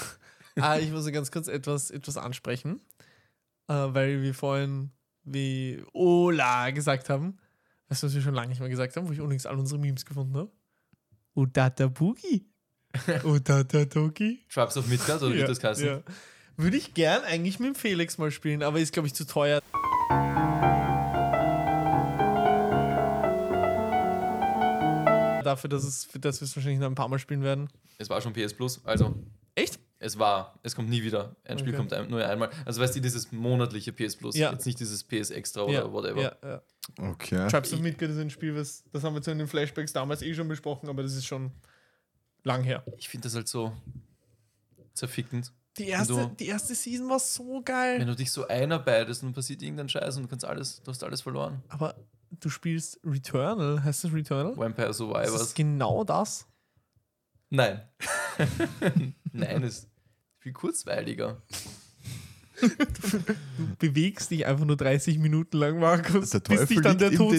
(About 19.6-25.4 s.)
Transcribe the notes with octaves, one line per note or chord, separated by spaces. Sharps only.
C#6
C6
B5
A#5
C#2 A5
D#3 G#5
C#2 G5
C#2 G5
C#2 F5
E5
D#3 F5
D#3 G5
G5
C#2 G#5
G#3 G5
F5
G#3 F#5
C#2 F5
F5
G#3 E5
F#3 E5
F#2 F5
E5
A3
F#5
F#3 F5
F#5
A3
G5
A3
F#5
D#3 F#5
A3 E5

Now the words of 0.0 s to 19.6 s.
ah, ich muss ganz kurz etwas, etwas ansprechen, äh, weil wir vorhin wie Ola gesagt haben. Weißt du, was wir schon lange nicht mehr gesagt haben, wo ich übrigens all unsere Memes gefunden habe? Udata Boogie. Udata Dogi. Tribes of Midgard oder wie das heißt? ja. Würde ich gern eigentlich mit dem Felix mal spielen, aber ist, glaube ich, zu teuer